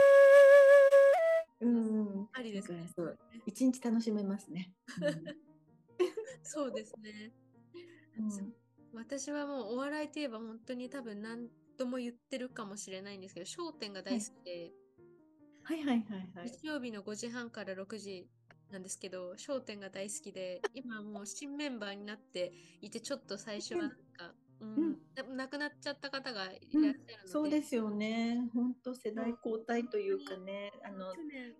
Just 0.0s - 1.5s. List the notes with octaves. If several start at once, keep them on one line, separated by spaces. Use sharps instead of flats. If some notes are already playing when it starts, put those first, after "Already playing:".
Already playing: C#5
C#5
F#5
E5